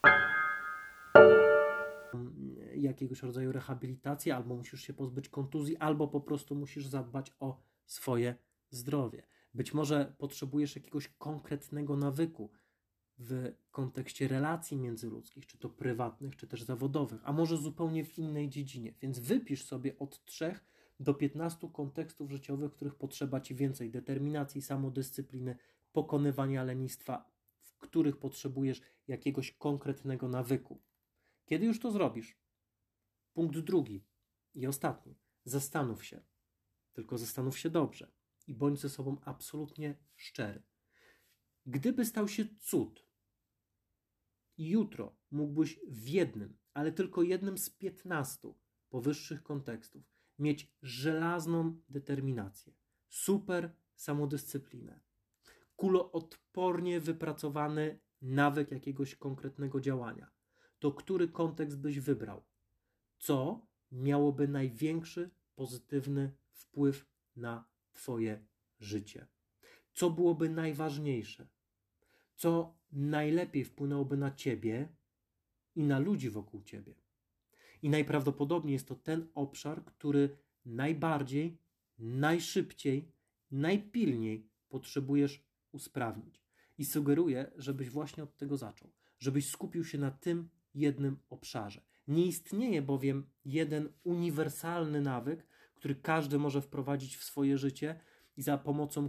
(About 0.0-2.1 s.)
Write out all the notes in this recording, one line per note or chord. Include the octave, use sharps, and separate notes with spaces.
D#6 F6 G6 G#6 C7
A4 D5 F6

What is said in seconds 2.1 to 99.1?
mm, jakiegoś rodzaju rehabilitację, albo musisz się pozbyć kontuzji, albo po prostu musisz zadbać o swoje zdrowie. Być może potrzebujesz jakiegoś konkretnego nawyku w kontekście relacji międzyludzkich, czy to prywatnych, czy też zawodowych, a może zupełnie w innej dziedzinie. Więc wypisz sobie od 3 do 15 kontekstów życiowych, w których potrzeba ci więcej determinacji, samodyscypliny, pokonywania lenistwa, w których potrzebujesz jakiegoś konkretnego nawyku. Kiedy już to zrobisz? Punkt drugi i ostatni. Zastanów się. Tylko zastanów się dobrze i bądź ze sobą absolutnie szczery. Gdyby stał się cud jutro mógłbyś w jednym, ale tylko jednym z piętnastu powyższych kontekstów mieć żelazną determinację, super samodyscyplinę, kuloodpornie wypracowany nawyk jakiegoś konkretnego działania, to który kontekst byś wybrał? Co miałoby największy pozytywny wpływ na Twoje życie? Co byłoby najważniejsze? Co najlepiej wpłynęłoby na Ciebie i na ludzi wokół Ciebie? I najprawdopodobniej jest to ten obszar, który najbardziej, najszybciej, najpilniej potrzebujesz usprawnić. I sugeruję, żebyś właśnie od tego zaczął, żebyś skupił się na tym jednym obszarze. Nie istnieje bowiem jeden uniwersalny nawyk, który każdy może wprowadzić w swoje życie i za pomocą